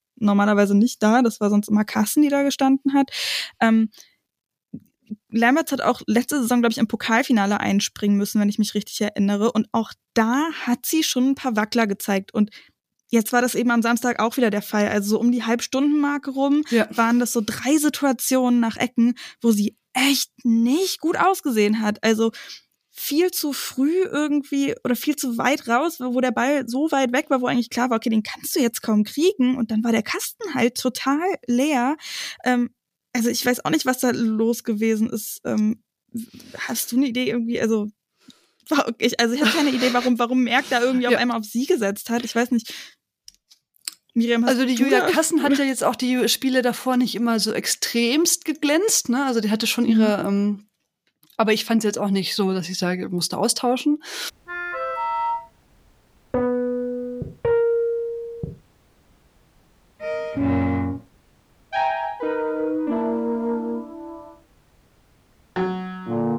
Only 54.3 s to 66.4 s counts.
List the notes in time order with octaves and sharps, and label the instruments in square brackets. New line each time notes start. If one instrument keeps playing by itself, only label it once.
[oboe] F4
[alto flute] C5 [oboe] E5
[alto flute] A#5
[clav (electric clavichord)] B3
A#4
[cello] A#4 D#5
[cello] F#2 A#2 [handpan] C#4
[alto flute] E5 [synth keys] G5 G#5 A#5
[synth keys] D#4 B4 [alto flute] A#4
[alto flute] A#3 [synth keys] D4 E4
[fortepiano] F#3
[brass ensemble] A#2 D3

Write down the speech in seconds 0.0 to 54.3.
normalerweise nicht da, das war sonst immer Kassen, die da gestanden hat. Ähm, Lamberts hat auch letzte Saison, glaube ich, im Pokalfinale einspringen müssen, wenn ich mich richtig erinnere. Und auch da hat sie schon ein paar Wackler gezeigt. Und jetzt war das eben am Samstag auch wieder der Fall. Also so um die Halbstundenmarke rum ja. waren das so drei Situationen nach Ecken, wo sie echt nicht gut ausgesehen hat. Also viel zu früh irgendwie oder viel zu weit raus, wo der Ball so weit weg war, wo eigentlich klar war, okay, den kannst du jetzt kaum kriegen. Und dann war der Kasten halt total leer. Ähm, also ich weiß auch nicht, was da los gewesen ist. Ähm, hast du eine Idee irgendwie? Also ich, also ich habe keine Idee, warum warum Merck da irgendwie ja. auf einmal auf sie gesetzt hat. Ich weiß nicht. Miriam, also die Julia Kassen hat ja jetzt auch die Spiele davor nicht immer so extremst geglänzt. Ne? Also die hatte schon ihre mhm. ähm, aber ich fand es jetzt auch nicht so, dass ich sage, musste austauschen.